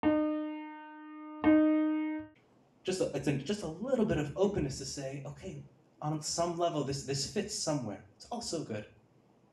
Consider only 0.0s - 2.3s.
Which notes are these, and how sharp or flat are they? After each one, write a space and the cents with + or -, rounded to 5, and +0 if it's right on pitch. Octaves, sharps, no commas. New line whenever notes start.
D#4 -35
D#4 -15